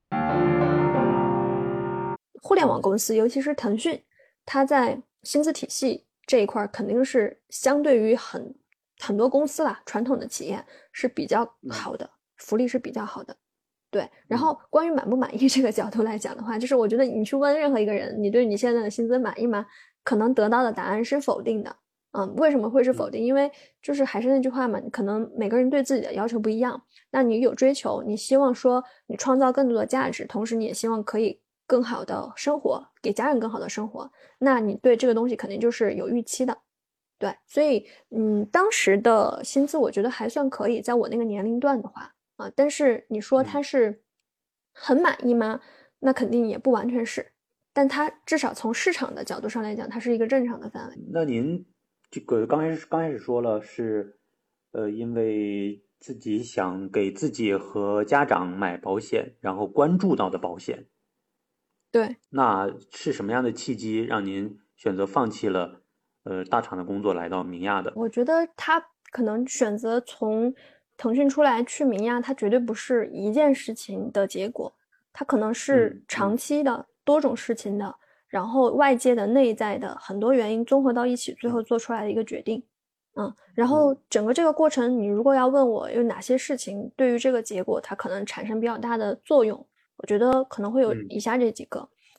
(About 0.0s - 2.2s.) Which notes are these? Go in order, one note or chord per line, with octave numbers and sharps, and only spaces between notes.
D#2
D3 F3
D#2
D3 F3
C2
A#2 G3 C4 F4
C2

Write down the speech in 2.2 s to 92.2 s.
互联网公司，尤其是腾讯，它在薪资体系这一块肯定是相对于很。很多公司啦，传统的企业是比较好的，福利是比较好的，对。然后关于满不满意这个角度来讲的话，就是我觉得你去问任何一个人，你对你现在的薪资满意吗？可能得到的答案是否定的。嗯，为什么会是否定？因为就是还是那句话嘛，可能每个人对自己的要求不一样。那你有追求，你希望说你创造更多的价值，同时你也希望可以更好的生活，给家人更好的生活，那你对这个东西肯定就是有预期的。对，所以嗯，当时的薪资我觉得还算可以，在我那个年龄段的话啊，但是你说他是很满意吗？那肯定也不完全是，但他至少从市场的角度上来讲，它是一个正常的范围。那您这个刚开始刚开始说了是，呃，因为自己想给自己和家长买保险，然后关注到的保险，对，那是什么样的契机让您选择放弃了？呃，大厂的工作来到明亚的，我觉得他可能选择从腾讯出来去明亚，他绝对不是一件事情的结果，他可能是长期的多种事情的，然后外界的、内在的很多原因综合到一起，最后做出来的一个决定。嗯，然后整个这个过程，你如果要问我有哪些事情对于这个结果它可能产生比较大的作用，我觉得可能会有以下这几个。